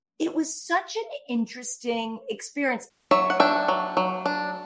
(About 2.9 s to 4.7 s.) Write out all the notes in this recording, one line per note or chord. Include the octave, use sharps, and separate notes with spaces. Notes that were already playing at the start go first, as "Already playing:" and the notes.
F#3 C#5 E5
F#5
D4 E5 G5
F#3
F#3
D4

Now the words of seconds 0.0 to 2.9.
it was such an interesting experience.